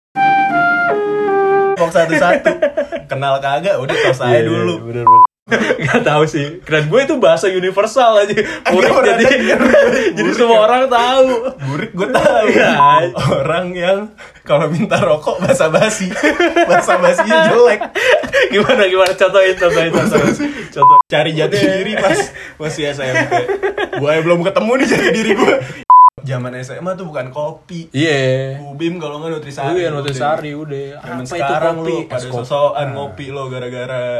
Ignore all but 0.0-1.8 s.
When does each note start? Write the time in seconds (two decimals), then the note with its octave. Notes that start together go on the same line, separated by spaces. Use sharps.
0.17 G5
0.54 F5
0.91 G#4
1.27 G4